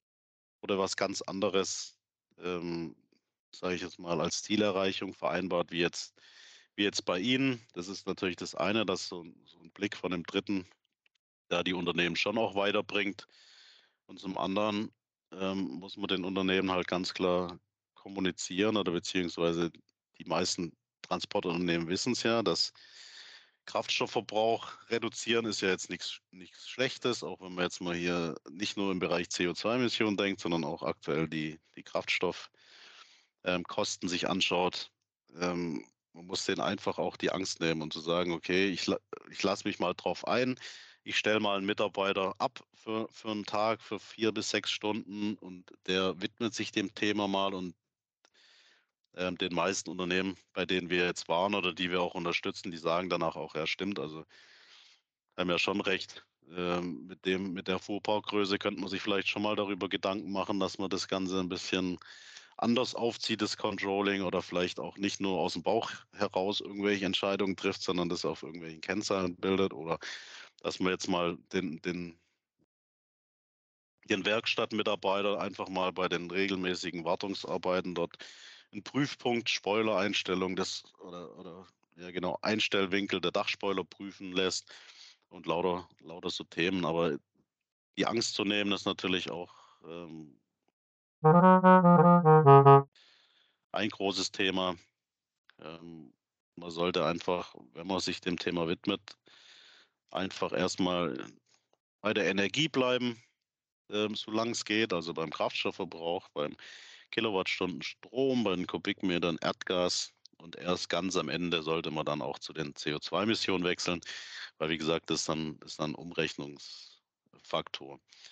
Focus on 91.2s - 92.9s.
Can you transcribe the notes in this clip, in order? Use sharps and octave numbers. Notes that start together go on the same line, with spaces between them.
D#3
F3
F#3
F#3
F3
D#3
F3
D#3
C#3
C#3